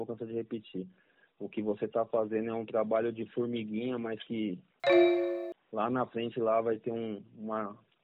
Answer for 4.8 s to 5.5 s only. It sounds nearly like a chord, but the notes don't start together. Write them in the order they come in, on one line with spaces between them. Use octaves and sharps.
F5 C#5 F4 E5